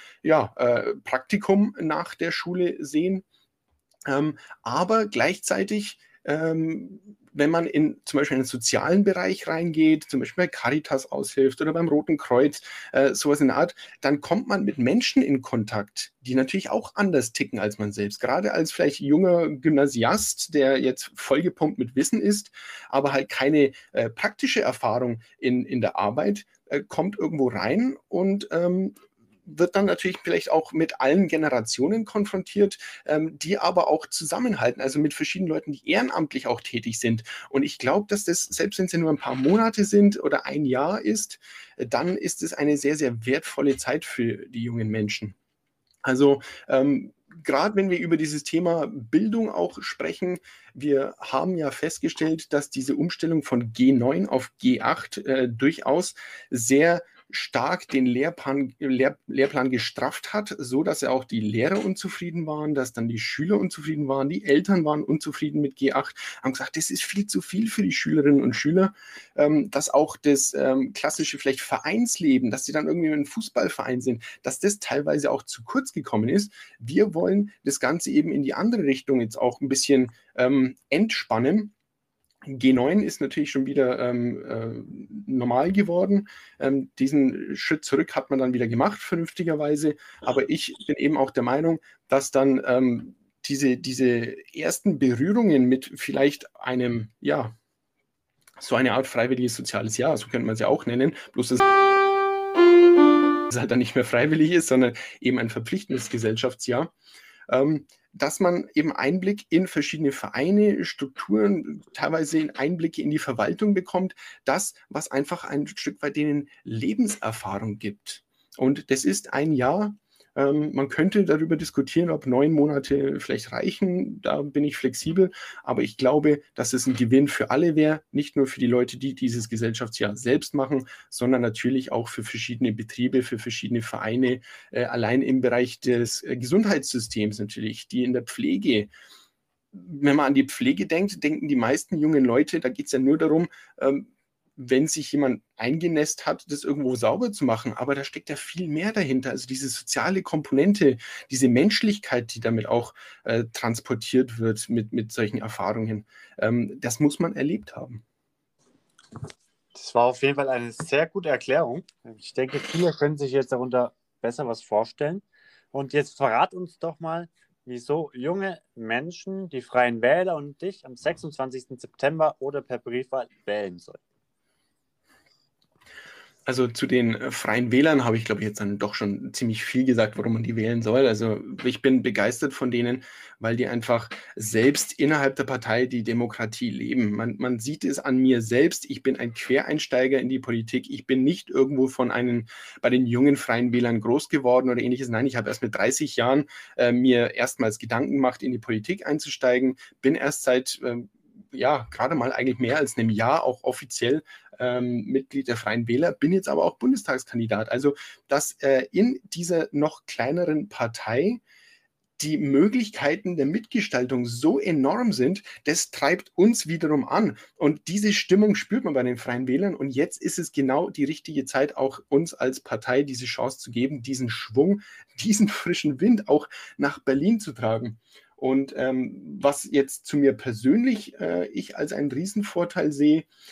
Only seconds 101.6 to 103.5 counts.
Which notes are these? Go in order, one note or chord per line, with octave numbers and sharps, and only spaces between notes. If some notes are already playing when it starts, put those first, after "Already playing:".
Already playing: G4
F4
D4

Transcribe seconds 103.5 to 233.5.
es halt dann nicht mehr freiwillig ist, sondern eben ein verpflichtendes Gesellschaftsjahr. Ähm, dass man eben Einblick in verschiedene Vereine, Strukturen, teilweise Einblicke in die Verwaltung bekommt, das, was einfach ein Stück weit denen Lebenserfahrung gibt. Und das ist ein Jahr, ähm, man könnte darüber diskutieren, ob neun Monate vielleicht reichen. Da bin ich flexibel. Aber ich glaube, dass es ein Gewinn für alle wäre. Nicht nur für die Leute, die dieses Gesellschaftsjahr selbst machen, sondern natürlich auch für verschiedene Betriebe, für verschiedene Vereine. Äh, allein im Bereich des äh, Gesundheitssystems natürlich, die in der Pflege wenn man an die Pflege denkt, denken die meisten jungen Leute, da geht es ja nur darum, ähm, wenn sich jemand eingenässt hat, das irgendwo sauber zu machen. Aber da steckt ja viel mehr dahinter. Also diese soziale Komponente, diese Menschlichkeit, die damit auch äh, transportiert wird mit, mit solchen Erfahrungen, ähm, das muss man erlebt haben. Das war auf jeden Fall eine sehr gute Erklärung. Ich denke, viele können sich jetzt darunter besser was vorstellen. Und jetzt verrat uns doch mal, wieso junge Menschen die Freien Wähler und dich am 26. September oder per Briefwahl wählen sollen. Also zu den äh, Freien Wählern habe ich, glaube ich, jetzt dann doch schon ziemlich viel gesagt, warum man die wählen soll. Also ich bin begeistert von denen, weil die einfach selbst innerhalb der Partei die Demokratie leben. Man, man sieht es an mir selbst. Ich bin ein Quereinsteiger in die Politik. Ich bin nicht irgendwo von einem, bei den jungen Freien Wählern groß geworden oder ähnliches. Nein, ich habe erst mit 30 Jahren äh, mir erstmals Gedanken gemacht, in die Politik einzusteigen. Bin erst seit äh, ja, gerade mal eigentlich mehr als einem Jahr auch offiziell ähm, Mitglied der Freien Wähler, bin jetzt aber auch Bundestagskandidat. Also, dass äh, in dieser noch kleineren Partei die Möglichkeiten der Mitgestaltung so enorm sind, das treibt uns wiederum an. Und diese Stimmung spürt man bei den Freien Wählern. Und jetzt ist es genau die richtige Zeit, auch uns als Partei diese Chance zu geben, diesen Schwung, diesen frischen Wind auch nach Berlin zu tragen. Und ähm, was jetzt zu mir persönlich äh, ich als einen Riesenvorteil sehe,